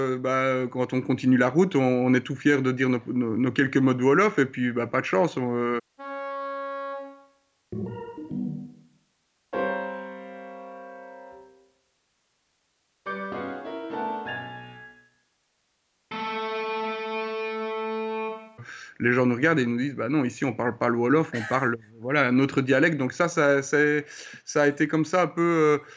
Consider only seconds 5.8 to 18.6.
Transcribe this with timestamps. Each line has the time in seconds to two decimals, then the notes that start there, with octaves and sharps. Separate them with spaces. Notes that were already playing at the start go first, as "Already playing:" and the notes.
5.99 C#4
7.72 A2 F#3 G#3 F4 F#4
7.86 A#4 A#5
8.17 D#4
8.31 D#3 G3 B3
9.53 G3 C4 A#4 C5 C#5 F5
13.06 G3 B4 D5 D6 G6 C#7
13.32 B3 C#4 D#4 F4 F#4 G#4
13.65 E4 A#4
13.90 A3 B3 D4 A#4 F#5 A5
14.25 B1 G#5 G#6 A6 F7
16.12 A3 A4